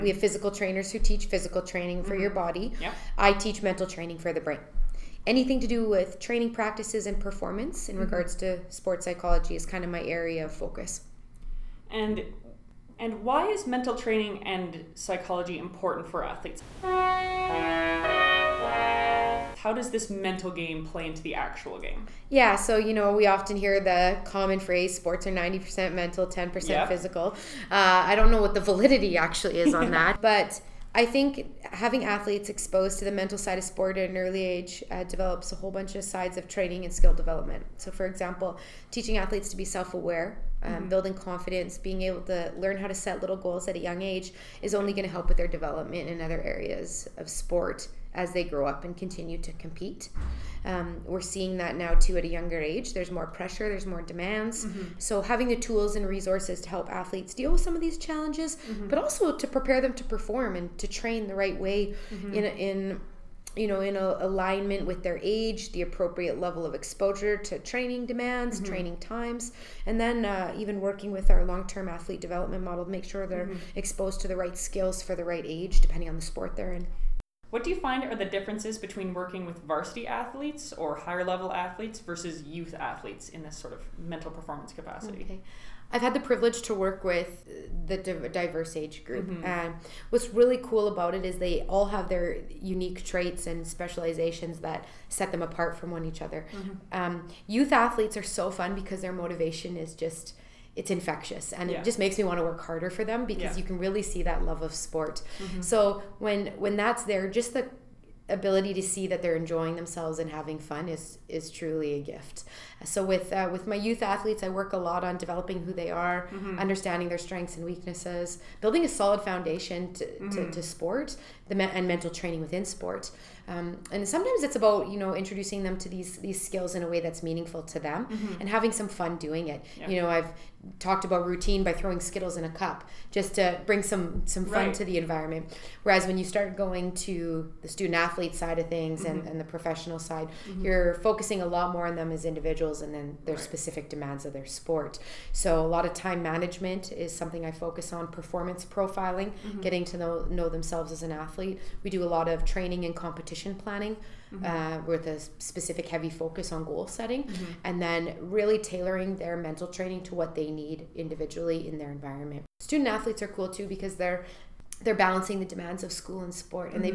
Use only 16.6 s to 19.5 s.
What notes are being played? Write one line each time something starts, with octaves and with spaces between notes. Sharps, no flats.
F#4
E3
C#3 F#4 D#5
A#2 C#3 A#3